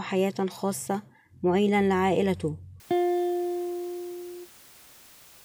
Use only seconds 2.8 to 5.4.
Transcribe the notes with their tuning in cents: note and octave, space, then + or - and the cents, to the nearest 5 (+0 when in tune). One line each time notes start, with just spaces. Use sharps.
F4 +20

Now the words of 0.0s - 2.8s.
حياة خاصة معيلا لعائلته